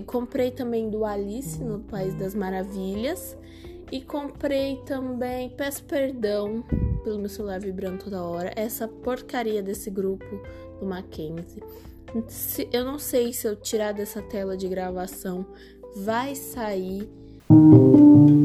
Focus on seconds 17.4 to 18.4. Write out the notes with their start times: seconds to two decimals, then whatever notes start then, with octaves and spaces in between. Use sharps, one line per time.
17.50 D#3
17.72 C3
17.94 D4
18.14 D3